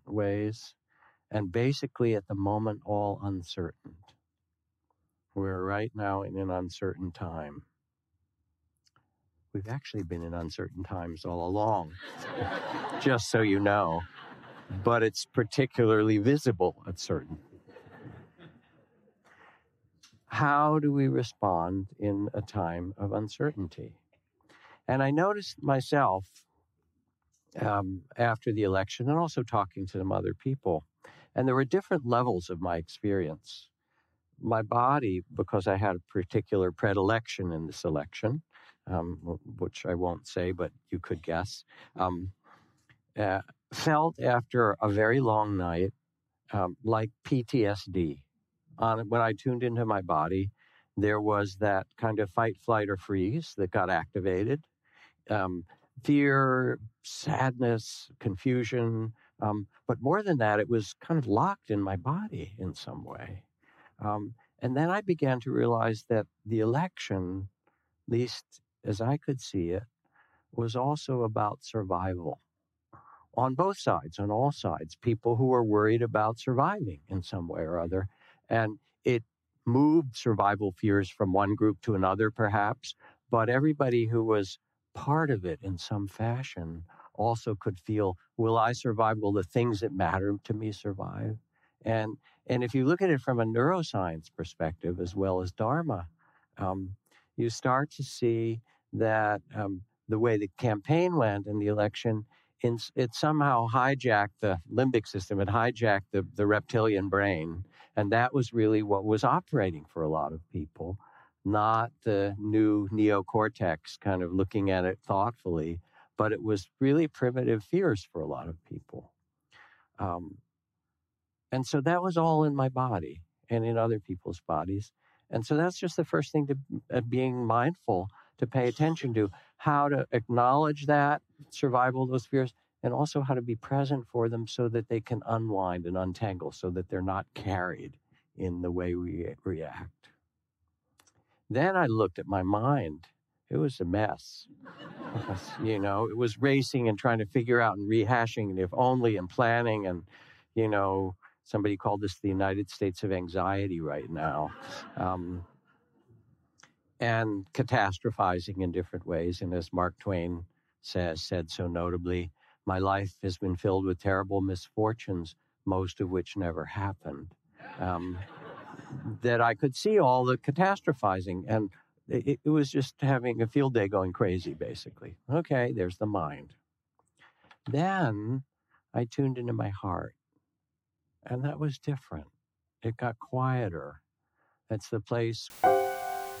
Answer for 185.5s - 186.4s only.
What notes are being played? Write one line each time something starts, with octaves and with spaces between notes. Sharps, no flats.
G4 C5 F5 F#5